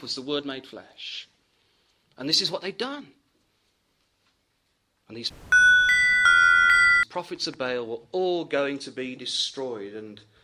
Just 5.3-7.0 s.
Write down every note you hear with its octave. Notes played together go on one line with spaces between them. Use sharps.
F#6
B6
F6
B6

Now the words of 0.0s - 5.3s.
was the Word made flesh? And this is what they'd done. And these